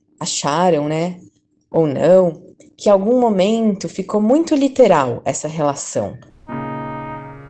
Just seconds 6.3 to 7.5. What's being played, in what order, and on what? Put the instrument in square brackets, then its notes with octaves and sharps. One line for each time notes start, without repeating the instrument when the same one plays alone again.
[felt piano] A#2 C#3 [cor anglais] D#4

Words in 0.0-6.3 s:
acharam, né, ou não, que algum momento ficou muito literal essa relação,